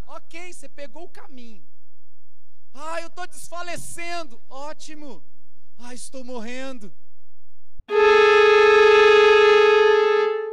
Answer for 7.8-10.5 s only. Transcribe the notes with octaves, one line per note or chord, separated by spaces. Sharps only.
G#4 A4